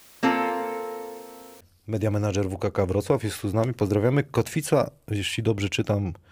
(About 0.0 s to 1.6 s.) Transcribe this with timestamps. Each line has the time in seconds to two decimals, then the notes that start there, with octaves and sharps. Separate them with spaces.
0.23 A#3 C4 F4 A4